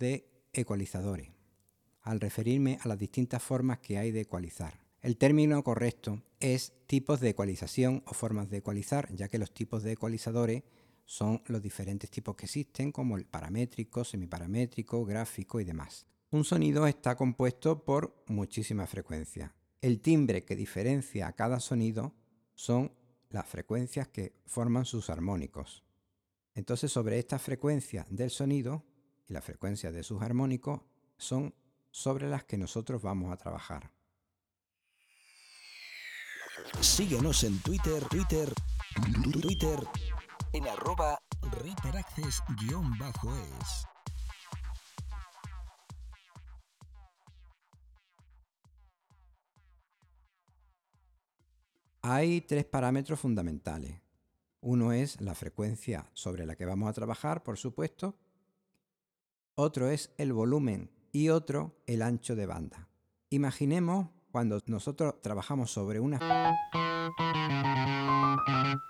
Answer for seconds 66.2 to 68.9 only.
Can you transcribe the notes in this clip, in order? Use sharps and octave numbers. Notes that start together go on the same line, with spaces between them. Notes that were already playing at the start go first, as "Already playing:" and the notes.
Already playing: E3
F#5
G#5
E3 C6
E3 B5
D#3
C#3
C#3 A#5
C3
C#3
C6
D6
D#6
C#3
C3 E6
C#3